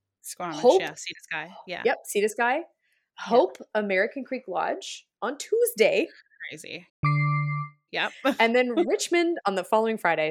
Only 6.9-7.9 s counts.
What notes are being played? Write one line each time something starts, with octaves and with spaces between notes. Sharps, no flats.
D3 D6 C7